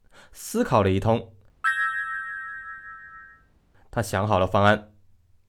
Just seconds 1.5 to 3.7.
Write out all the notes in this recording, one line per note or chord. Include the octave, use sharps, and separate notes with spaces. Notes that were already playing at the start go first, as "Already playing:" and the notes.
E6 G6 G#6 A#6